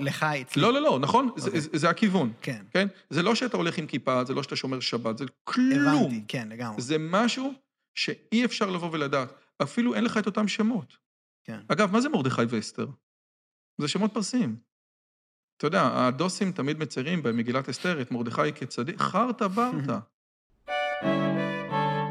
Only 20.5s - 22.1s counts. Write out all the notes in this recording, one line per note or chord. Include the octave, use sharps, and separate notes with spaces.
D5 F#5
D3 G3 C#4 E4 C#5 E5
B4 D5
D3 G3 C#4 A4 C#5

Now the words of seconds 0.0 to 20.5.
שלך אצלי. לא, לא, לא, נכון? אוקיי. זה, זה הכיוון, כן, כן? זה לא שאתה הולך עם כיפה, זה לא שאתה שומר שבת, זה כלום. הבנתי, כן, לגמרי. זה משהו שאי אפשר לבוא ולדעת. אפילו אין לך את אותם שמות. כן. אגב, מה זה מרדכי ואסתר? זה שמות פרסיים. אתה יודע, הדוסים תמיד מציירים במגילת אסתר את מרדכי כצדיק, חרטה ברטה.